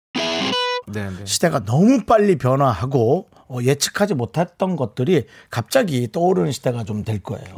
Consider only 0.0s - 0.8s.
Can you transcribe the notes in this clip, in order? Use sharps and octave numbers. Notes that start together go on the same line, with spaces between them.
B3 E4 G#4 E5
G3 C4 F4 G#4
B4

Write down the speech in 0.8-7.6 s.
음. 네, 네. 시대가 너무 빨리 변화하고 어, 예측하지 못했던 것들이 갑자기 떠오르는 시대가 좀 될 거예요.